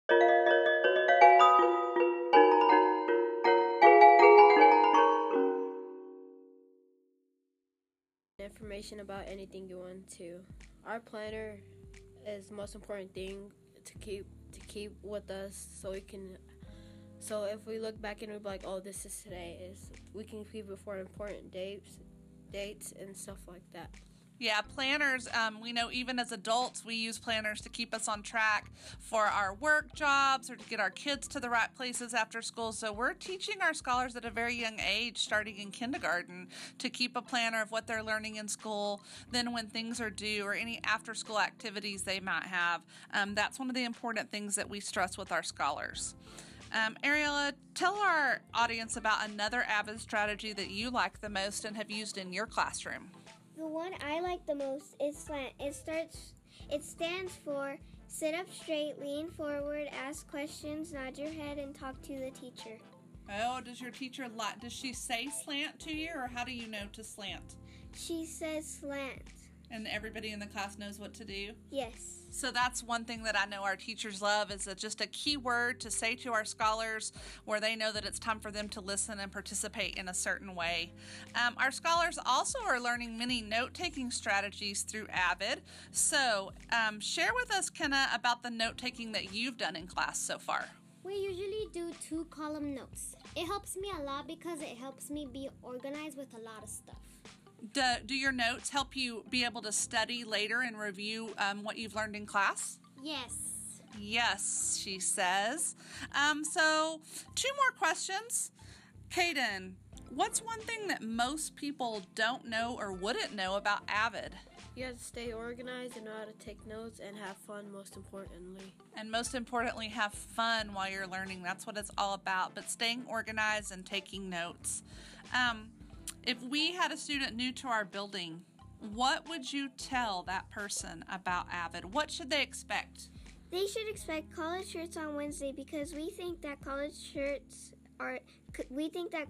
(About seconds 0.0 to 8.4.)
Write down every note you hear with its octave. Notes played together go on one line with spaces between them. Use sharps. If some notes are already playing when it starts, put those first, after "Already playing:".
F4 A#4 C#5 D#5
F5
D#5
F4 A#4 C#5 D#5
D#5
F#4 B4 C#5
D#5
C#5 F5
F#4 B4 F5 G#5
B5 D#6
F4 B4
F4 B4
D#4 F#4 A#4 C#5 G#5 B5
A#5
B5
D#4 F#4 A#4 C#5 F#5 A#5
F4 A#4 C#5
F4 A#4 C#5 F#5 A#5
F4 G#4 B4 F5 G#5
F5 G#5
F4 G#4 B4 F#5 A#5
G#5 B5
F#5
D#4 A#4 C#5 G#5
A#5
B5
D#4 A#4 C#5 A#5 C#6
C#4 F#4 A#4